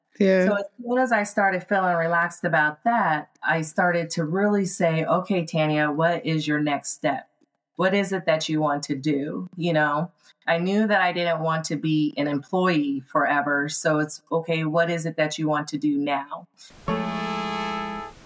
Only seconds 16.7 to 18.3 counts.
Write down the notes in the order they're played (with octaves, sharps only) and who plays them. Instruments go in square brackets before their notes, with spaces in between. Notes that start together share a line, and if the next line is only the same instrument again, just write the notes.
[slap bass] F3 G#3 [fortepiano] A3 C#5 [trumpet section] E4 G#4 A4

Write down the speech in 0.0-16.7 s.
Yeah. So as soon as I started feeling relaxed about that, I started to really say, okay, Tanya, what is your next step? What is it that you want to do? You know, I knew that I didn't want to be an employee forever. So it's okay, what is it that you want to do now?